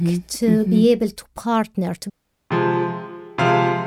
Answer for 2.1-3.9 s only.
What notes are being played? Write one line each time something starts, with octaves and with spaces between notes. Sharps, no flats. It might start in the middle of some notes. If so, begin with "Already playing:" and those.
C3 F3 G#3
C3 F3 G#3 F5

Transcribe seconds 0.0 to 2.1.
mm-hmm. to mm-hmm. be able to partner, to